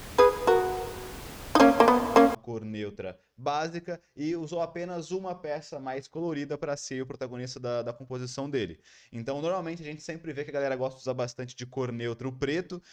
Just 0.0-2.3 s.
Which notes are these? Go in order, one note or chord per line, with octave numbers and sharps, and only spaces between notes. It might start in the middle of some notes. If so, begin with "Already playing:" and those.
G#4 B4
F#4 A#4
D#4
A#3 C#4
A#3
B3
A#3 C#4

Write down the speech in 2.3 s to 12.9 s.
cor neutra básica e usou apenas uma peça mais colorida para ser o protagonista da, da composição dele. Então, normalmente, a gente sempre vê que a galera gosta de usar bastante de cor neutra o preto.